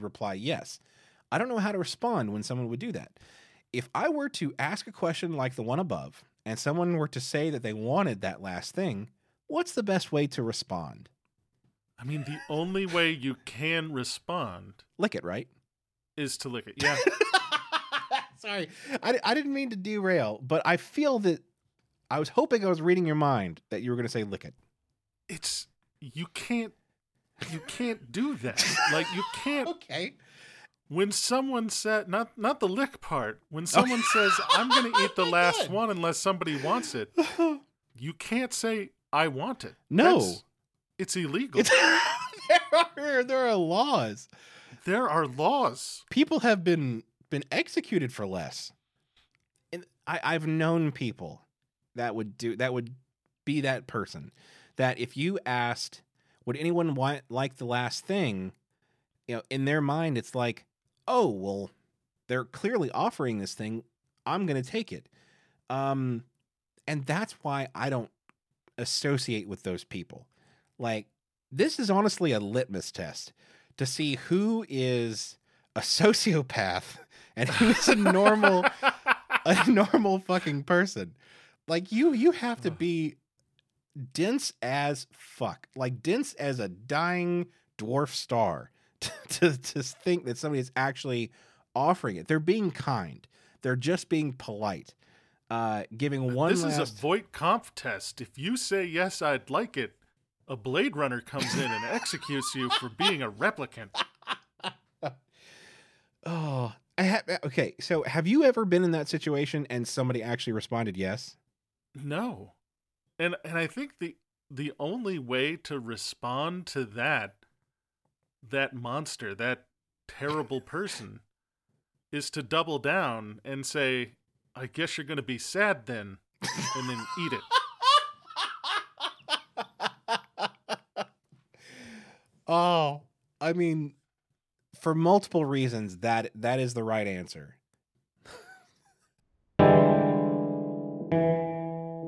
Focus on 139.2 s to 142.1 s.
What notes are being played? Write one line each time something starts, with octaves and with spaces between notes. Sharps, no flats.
D3 E3 G3 G#3 E4 G4
E3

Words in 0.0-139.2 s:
reply yes. I don't know how to respond when someone would do that. If I were to ask a question like the one above and someone were to say that they wanted that last thing, what's the best way to respond? I mean, the only way you can respond Lick it, right? is to lick it. Yeah. Sorry, I, I didn't mean to derail, but I feel that I was hoping I was reading your mind that you were going to say lick it. it's you can't you can't do that. Like you can't Okay. when someone said not not the lick part. When someone says I'm going to eat the last God. one unless somebody wants it, you can't say I want it. No. That's- it's illegal. It's, there are there are laws. there are laws. People have been been executed for less. And I, I've known people that would do that would be that person. That if you asked, would anyone want like the last thing? You know, in their mind, it's like, oh well, they're clearly offering this thing. I'm gonna take it. Um, and that's why I don't associate with those people. Like, this is honestly a litmus test to see who is a sociopath and who's a normal a normal fucking person. Like you you have to be dense as fuck. Like dense as a dying dwarf star to to, think that somebody is actually offering it. They're being kind. They're just being polite. Uh giving one this is a Voight Kampff test. If you say yes, I'd like it. A Blade Runner comes in and executes you for being a replicant. Oh, I ha- okay. So, have you ever been in that situation and somebody actually responded yes? No. And and I think the the only way to respond to that that monster, that terrible person is to double down and say, I guess you're going to be sad then and then eat it. Oh, I mean, for multiple reasons, that that is the right answer.